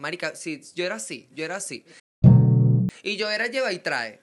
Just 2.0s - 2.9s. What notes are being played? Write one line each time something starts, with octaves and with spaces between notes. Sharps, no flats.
B2 D3 F#3 A3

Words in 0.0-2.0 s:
Marica, sí, yo era así, yo era así.